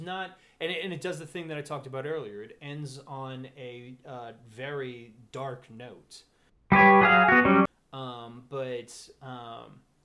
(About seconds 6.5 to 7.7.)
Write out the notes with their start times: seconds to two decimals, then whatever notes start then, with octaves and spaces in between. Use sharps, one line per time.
6.72 G3 G4 B4 C#5
7.01 F#3 G#4 F5
7.28 B3 F#4
7.45 F#3 G3 C#4